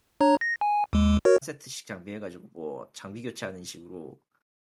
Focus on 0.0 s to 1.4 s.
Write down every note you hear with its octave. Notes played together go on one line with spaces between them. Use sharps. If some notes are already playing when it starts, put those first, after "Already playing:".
D4 C#5 A#5
A#6
G#5
D#2 G#3
F#4 A#4 C#5